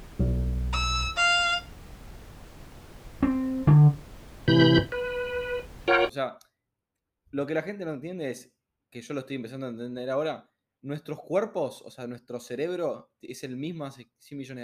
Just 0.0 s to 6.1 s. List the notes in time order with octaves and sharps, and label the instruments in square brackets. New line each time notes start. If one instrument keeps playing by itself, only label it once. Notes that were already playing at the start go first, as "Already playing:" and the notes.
[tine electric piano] B1
[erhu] E6
F5
[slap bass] C4
D3
[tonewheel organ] A2 C3 E3 B5 G6
B4
F4 A#4 C#5 F#5 G5